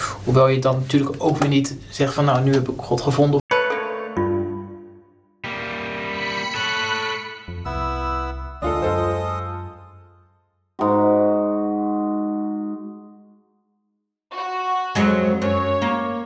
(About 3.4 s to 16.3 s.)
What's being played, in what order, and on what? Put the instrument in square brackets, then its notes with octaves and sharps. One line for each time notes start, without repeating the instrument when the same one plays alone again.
[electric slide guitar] A3 C#5 [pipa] A4 B4
[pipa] D3 A#3 [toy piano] A4
[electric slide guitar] G2 [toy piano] F4
[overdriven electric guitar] G3 A#3
[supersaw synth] B5 B6 C#7
[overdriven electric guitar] A4 C#5 [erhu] F#6
[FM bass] F2
[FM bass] C2 [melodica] B3 E4 E6
[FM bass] D2 [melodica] G#3 D#5 D#6 [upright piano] D4 F4 A4
[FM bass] F#2 [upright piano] F4 A4 C5
[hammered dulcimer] G#2 F#4
[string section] F#4
[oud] F2 F#3 G#3
[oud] F#2 [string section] C#5
[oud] A#3